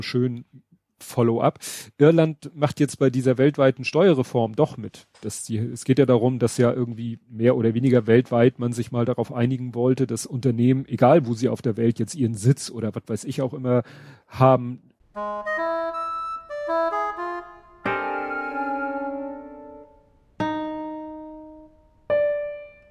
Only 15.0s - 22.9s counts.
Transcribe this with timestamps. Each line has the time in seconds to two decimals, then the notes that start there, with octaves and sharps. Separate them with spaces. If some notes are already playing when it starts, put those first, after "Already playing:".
15.16 G#3
15.46 D#5
15.57 E4
15.93 E6
16.50 D5
16.68 E4
16.92 G#4
17.17 F4
17.86 C4 D4 G4 A4 A#4 D#5 G#5 F6
18.50 C#4
20.40 D#4
22.10 D5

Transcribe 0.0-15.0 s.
schön Follow-up, Irland macht jetzt bei dieser weltweiten Steuerreform doch mit. Das, die, es geht ja darum, dass ja irgendwie mehr oder weniger weltweit man sich mal darauf einigen wollte, dass Unternehmen, egal wo sie auf der Welt jetzt ihren Sitz oder was weiß ich auch immer haben,